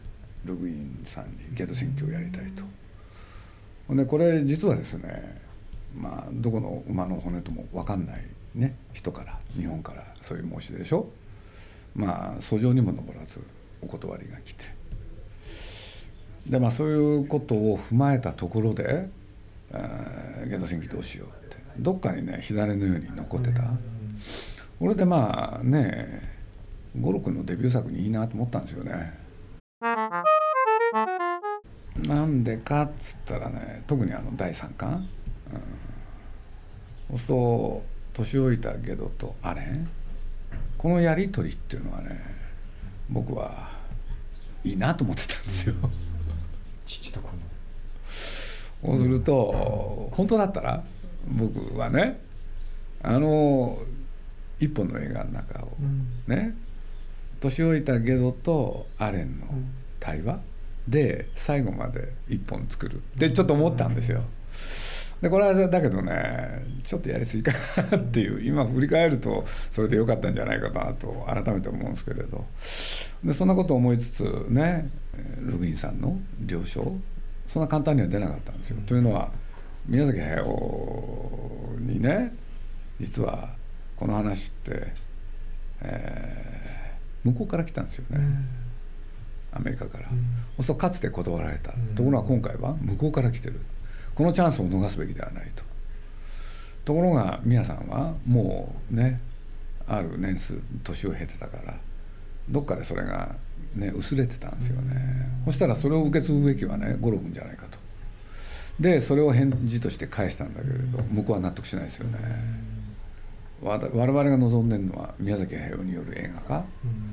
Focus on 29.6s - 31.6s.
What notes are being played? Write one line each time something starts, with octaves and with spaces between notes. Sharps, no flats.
A#3
A3
F3
D#5
D#5
C5
A4
A#4
A3
F#4
F4
G#4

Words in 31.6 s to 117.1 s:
なんでかっつったらね特にあの第3巻、うん、そうすると年老いたゲドとアレン。このやり取りっていうのはね僕はいいなと思ってたんですよ。父と子の。そうすると本当だったら僕はねあの一本の映画の中をね年老いたゲドとアレンの対話？で最後まで一本作る。ってちょっと思ったんですよ。でこれはだけどねちょっとやりすぎかなっていう。今振り返るとそれでよかったんじゃないかなと改めて思うんですけれど。でそんなことを思いつつねログインさんの了承。そんな簡単には出なかったんですよ。というのは宮崎駿にね実はこの話って、えー、向こうから来たんですよね。アメリカから、うん、そうかつて断られた、ところが今回は向こうから来てる。このチャンスを逃すべきではないと。ところが宮さんはもうねある年数年を経てたからどっかでそれがね薄れてたんですよね、そしたらそれを受け継ぐべきはね五郎君じゃないかと。でそれを返事として返したんだけれど向こうは納得しないですよね、我々が望んでるのは宮崎駿による映画化、